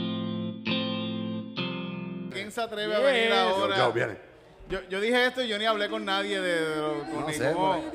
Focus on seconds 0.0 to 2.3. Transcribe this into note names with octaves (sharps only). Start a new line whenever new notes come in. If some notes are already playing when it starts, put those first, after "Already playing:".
Already playing: A2 F3 C4
A2 F3 C4
C2 C3 F3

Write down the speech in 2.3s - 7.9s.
¿Quién se atreve a venir ahora? Yo, viene. Yo, yo dije esto y yo ni hablé con nadie de, de lo- con No sé, cómo-